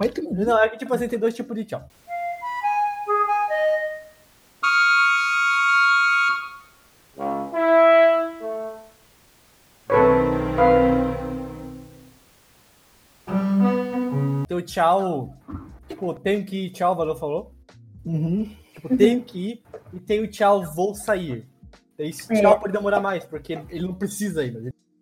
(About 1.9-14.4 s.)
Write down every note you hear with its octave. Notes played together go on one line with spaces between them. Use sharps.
F5
B5
G#5
G#4
G#5
D#5
C#6 D#6 F6
C#2
E4
A3
B1 D#3 C4 A4 B4 C#5
B4 F5
G3
B3
C#3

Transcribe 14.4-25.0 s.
Tem o tchau, tipo, tenho que ir, tchau, valeu, falou. Uhum. Tipo, tenho que ir. E tem o tchau, vou sair. Esse É. tchau pode demorar mais, porque ele, não precisa ainda.